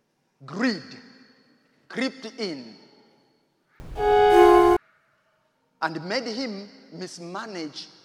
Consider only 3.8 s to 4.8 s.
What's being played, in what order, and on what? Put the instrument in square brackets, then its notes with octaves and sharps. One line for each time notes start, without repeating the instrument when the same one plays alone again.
[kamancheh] G#4 F#5
[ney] F4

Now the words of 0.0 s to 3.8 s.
Greed crept in